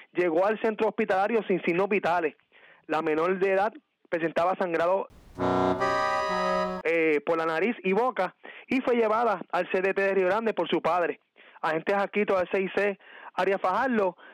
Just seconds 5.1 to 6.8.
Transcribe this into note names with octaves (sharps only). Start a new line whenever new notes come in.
F#2 B2
G4 C#5 D#5 B5
F#3